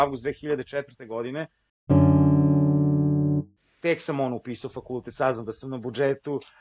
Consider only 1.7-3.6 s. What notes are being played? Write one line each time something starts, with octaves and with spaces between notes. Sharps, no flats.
F#2 D3 C#4